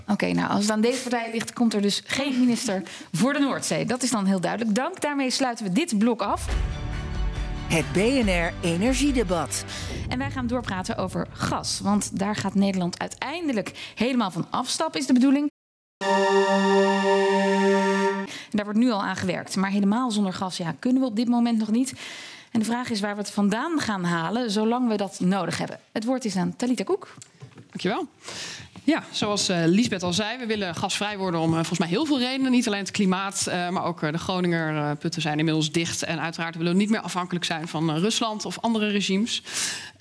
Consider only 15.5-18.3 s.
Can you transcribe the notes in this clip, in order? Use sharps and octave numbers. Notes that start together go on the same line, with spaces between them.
G3 A#5 A6